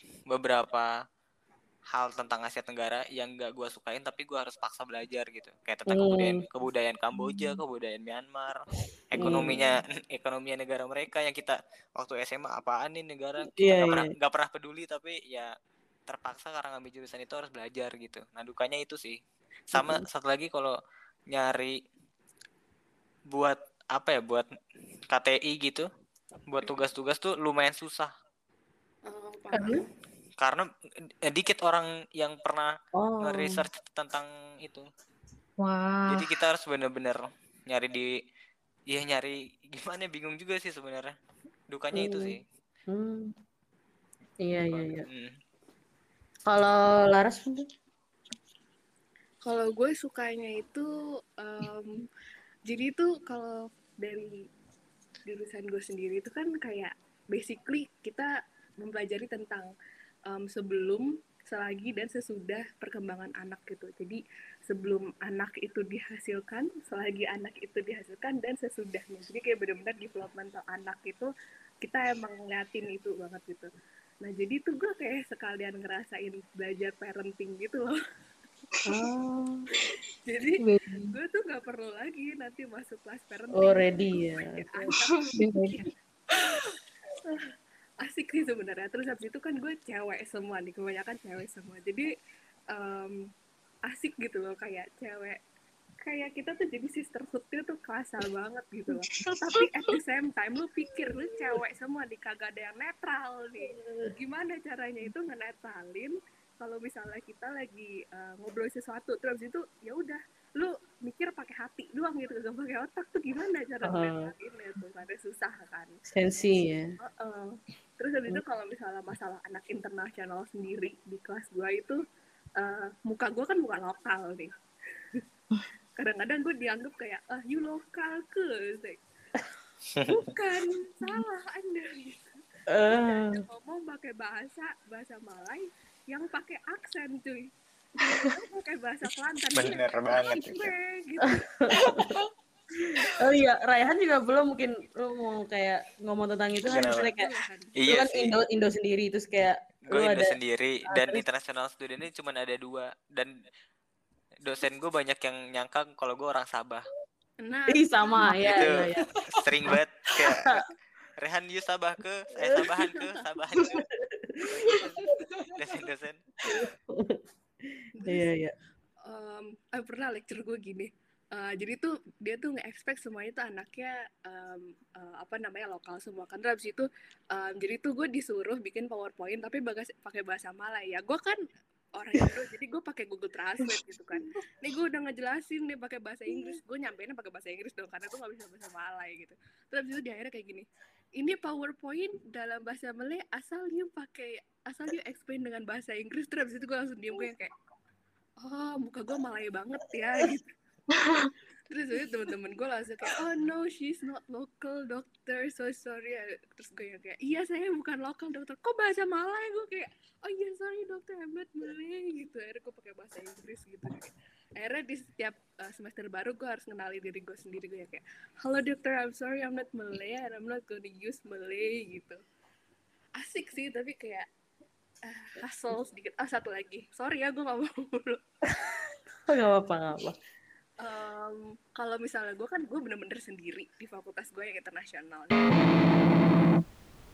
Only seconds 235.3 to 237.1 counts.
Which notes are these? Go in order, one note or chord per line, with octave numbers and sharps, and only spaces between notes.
A#3 G#4
E3 F3 A3 C#4 D#4 E4